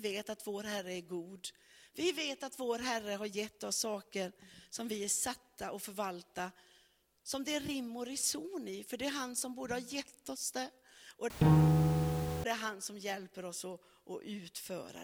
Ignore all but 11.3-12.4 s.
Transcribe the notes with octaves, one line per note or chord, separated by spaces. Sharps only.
E2 D#3